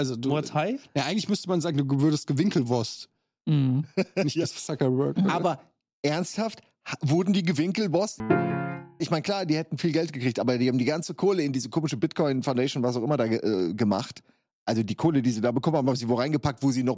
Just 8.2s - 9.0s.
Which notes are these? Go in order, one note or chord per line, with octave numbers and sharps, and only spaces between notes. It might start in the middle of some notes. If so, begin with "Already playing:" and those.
Already playing: A2
C#3 F3 F4
C#3